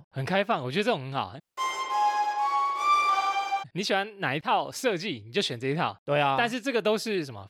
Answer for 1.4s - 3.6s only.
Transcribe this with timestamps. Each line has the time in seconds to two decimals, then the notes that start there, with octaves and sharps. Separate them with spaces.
1.58 C6
1.92 G#5
2.39 C#6
2.77 D6
3.11 G5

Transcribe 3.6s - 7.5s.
你喜欢哪一套设计，你就选这一套。对啊，但是这个都是什么？